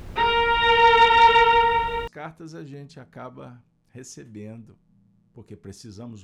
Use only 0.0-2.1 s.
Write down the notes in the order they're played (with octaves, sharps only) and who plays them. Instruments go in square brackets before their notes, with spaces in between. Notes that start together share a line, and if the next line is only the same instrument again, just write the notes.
[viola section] A#4 A#5